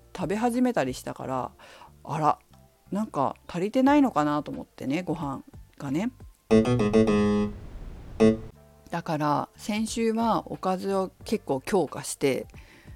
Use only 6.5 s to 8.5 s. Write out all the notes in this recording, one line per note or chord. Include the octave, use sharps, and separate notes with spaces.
A2
B2
G#2
A2
G#2
A2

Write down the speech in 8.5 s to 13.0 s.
だから先週はおかずを結構強化して